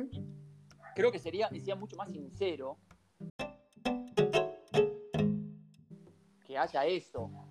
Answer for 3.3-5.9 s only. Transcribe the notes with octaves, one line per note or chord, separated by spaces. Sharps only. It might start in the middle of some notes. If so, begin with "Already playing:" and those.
C4 D4
B3 C4 D4
D3 F#3 C#4 G#4
D#4 E4 F#4 A4 C5 C#5
D3 A#3 C#4 G#4 A4
D#2 G#2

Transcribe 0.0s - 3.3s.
Creo que sería, decía mucho más sincero